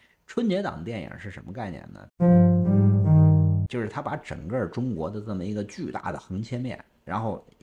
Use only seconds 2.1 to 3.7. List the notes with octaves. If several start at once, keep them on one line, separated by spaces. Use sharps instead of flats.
G2 F3
G#2 G3
G2 D#3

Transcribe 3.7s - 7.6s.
就是它把整个中国的这么一个巨大的横切面，然后